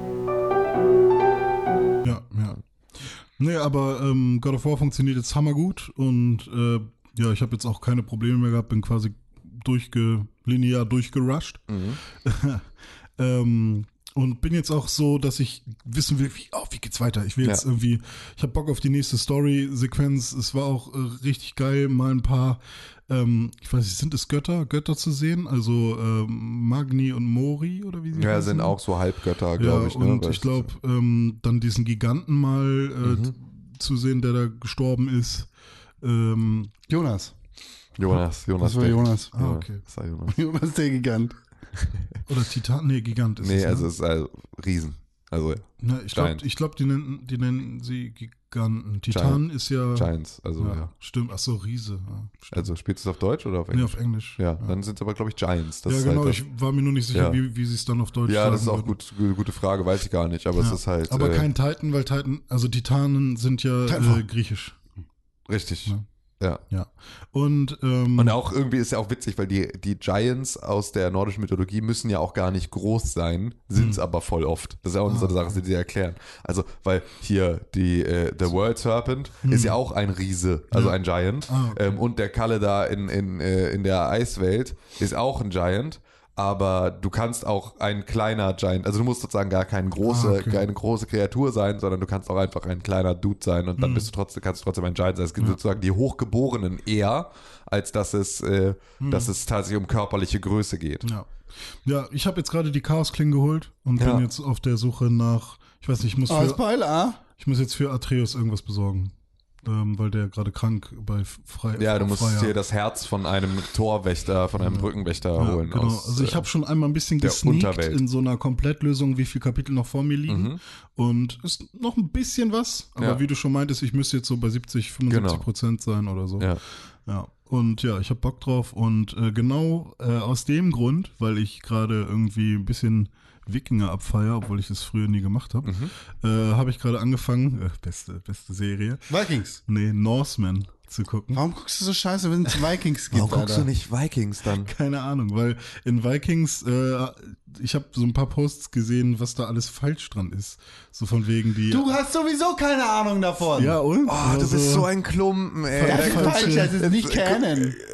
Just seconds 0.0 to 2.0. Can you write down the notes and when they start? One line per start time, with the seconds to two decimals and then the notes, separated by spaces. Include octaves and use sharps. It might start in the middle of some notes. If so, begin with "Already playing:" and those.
Already playing: B2 F#3
0.28 D5 D6
0.51 G4 G5
0.64 E5
0.74 B2 F#3 F#5
1.10 A5
1.20 G4 G5
1.66 B2 F#3 F#5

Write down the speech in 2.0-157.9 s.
Ja, ja. Nee, aber ähm, God of War funktioniert jetzt hammergut und äh, ja, ich habe jetzt auch keine Probleme mehr gehabt, bin quasi durchge linear durchgerusht. ähm, und bin jetzt auch so, dass ich wissen will, wie, oh, wie geht's weiter? Ich will jetzt Ja. irgendwie, ich habe Bock auf die nächste Story-Sequenz. Es war auch äh, richtig geil, mal ein paar, ähm, ich weiß nicht, sind es Götter, Götter zu sehen? Also ähm, Magni und Mori oder wie sie Ja, heißen? sind auch so Halbgötter, Ja, glaube ich. Ne? und Weil ich glaube, ähm, dann diesen Giganten mal äh, Mhm. zu sehen, der da gestorben ist. Ähm, Jonas. Jonas, Jonas. Das war. Jonas. Ah, okay. Das war Jonas. Jonas der Gigant. oder Titan, nee, Gigant ist Nee, es. ne? also es ist also Riesen. Also ja, Na, ich glaube, Giant. ich glaub, die, nennen, die nennen sie Giganten. Titan ist ja. Giants. Also ja, ja. Stimmt, ach so, Riese. Ja. Also spielst du es auf Deutsch oder auf nee, Englisch? auf Englisch. ja, dann sind es aber, glaube ich, Giants. Das ja, genau, halt ich war mir nur nicht sicher, Ja. wie, wie sie es dann auf Deutsch Ja, das ist auch gut, gu- gute Frage, weiß ich gar nicht, aber Ja. es ist halt Aber äh, kein Titan, weil Titan, also Titanen sind ja äh, griechisch. richtig. Ja. Ja. Ja. Und, ähm, Und auch irgendwie ist ja auch witzig, weil die, die Giants aus der nordischen Mythologie müssen ja auch gar nicht groß sein, sind Hm. es aber voll oft. Das ist ja auch Ah, so eine Sache, die sie erklären. Also, weil hier die äh, The World Serpent ist ja auch ein Riese, also ein Giant. Hm. Ah, okay. ähm, und der Kalle da in, in, äh, in der Eiswelt ist auch ein Giant. Aber du kannst auch ein kleiner Giant, also du musst sozusagen gar kein große, Ah, okay. keine große Kreatur sein, sondern du kannst auch einfach ein kleiner Dude sein und dann bist du trotzdem, kannst du trotzdem ein Giant sein. Es gibt sozusagen die Hochgeborenen eher, als dass es, äh, Hm. dass es tatsächlich um körperliche Größe geht. Ja. Ja, ich habe jetzt gerade die Chaos Kling geholt und Ja. bin jetzt auf der Suche nach, ich weiß nicht, ich muss, Oh, für, ich muss jetzt für Atreus irgendwas besorgen. Ähm, weil der gerade krank bei Frei Ja, du musst Freier- dir das Herz von einem Torwächter, von einem Brückenwächter ja, holen. genau. aus, also ich äh, habe schon einmal ein bisschen gesneakt. Mhm. in so einer Komplettlösung, wie viele Kapitel noch vor mir liegen. Und ist noch ein bisschen was, aber Ja. wie du schon meintest, ich müsste jetzt so bei 70, 75 Prozent sein oder so. Ja. Ja, und ja, ich habe Bock drauf und äh, genau äh, aus dem Grund, weil ich gerade irgendwie ein bisschen Wikinger abfeier, obwohl ich es früher nie gemacht habe, Mhm. äh, habe ich gerade angefangen, äh, beste beste Serie, Vikings. nee, Norseman zu gucken. Warum guckst du so scheiße, wenn es Vikings gibt, Warum guckst Alter? du nicht Vikings dann? Keine Ahnung, weil in Vikings, äh, ich habe so ein paar Posts gesehen, was da alles falsch dran ist. So von wegen die. Du hast sowieso keine Ahnung davon. ja, und? Oh, Aber du bist so ein Klumpen, ey. Ja, Ja, falsch, falsche- das ist nicht Canon.